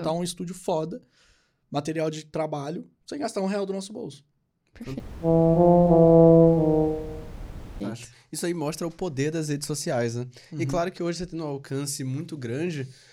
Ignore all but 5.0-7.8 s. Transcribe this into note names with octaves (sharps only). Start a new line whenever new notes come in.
E3
F3
E3
D#3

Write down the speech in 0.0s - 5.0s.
montar um estúdio foda, material de trabalho, sem gastar um real do nosso bolso. Perfeito.